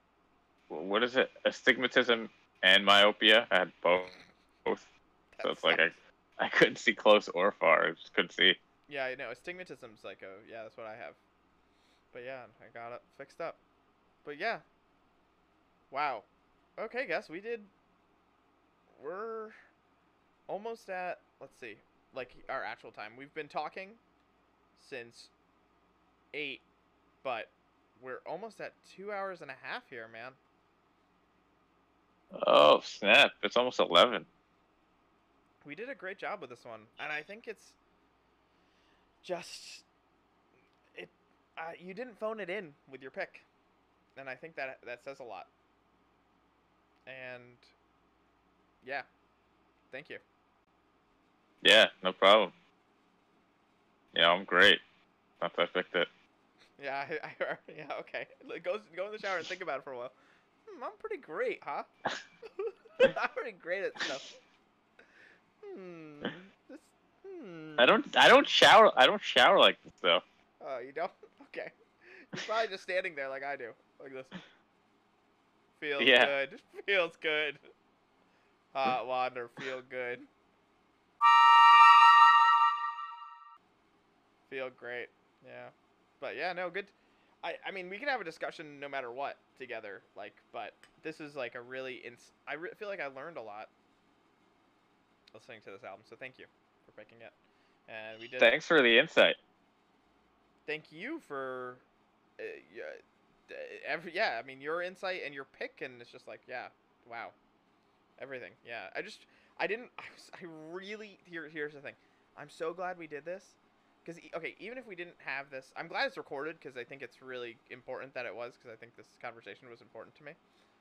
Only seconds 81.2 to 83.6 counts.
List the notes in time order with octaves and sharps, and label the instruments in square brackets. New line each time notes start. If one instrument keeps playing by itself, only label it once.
[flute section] A#5 D6 E6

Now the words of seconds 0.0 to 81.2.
what is it? Astigmatism and myopia. I had both. Both. So it's like I, I couldn't see close or far. I just couldn't see. Yeah, I know. Astigmatism's like a yeah, that's what I have. But yeah, I got it fixed up. But yeah. Wow. Okay, guess we did. We're almost at let's see, like our actual time. We've been talking since eight, but we're almost at two hours and a half here, man. Oh snap! It's almost eleven. We did a great job with this one, and I think it's just it. Uh, you didn't phone it in with your pick, and I think that that says a lot. And yeah, thank you. Yeah, no problem. Yeah, I'm great. That's I picked it. Yeah, I, I yeah okay. Go go in the shower and think about it for a while. Hmm, I'm pretty great, huh? I'm pretty great at stuff. Hmm. This, hmm. I don't. I don't shower. I don't shower like this though. Oh, you don't? Okay. You're probably just standing there like I do. Like this. Feels Yeah. good. Feels good. Hot water, feel good.